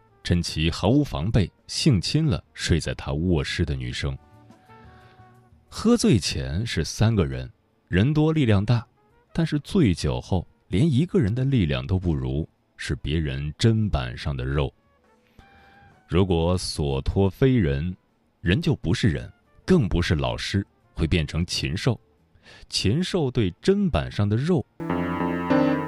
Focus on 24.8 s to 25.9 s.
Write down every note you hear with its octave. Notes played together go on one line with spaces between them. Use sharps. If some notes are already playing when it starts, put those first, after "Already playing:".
Already playing: E3 D4 E4
F2
F2
D#3 C4 D4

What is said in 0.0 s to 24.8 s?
趁其毫无防备，性侵了睡在他卧室的女生。喝醉前是三个人，人多力量大，但是醉酒后连一个人的力量都不如，是别人砧板上的肉。如果所托非人，人就不是人，更不是老师，会变成禽兽。禽兽对砧板上的肉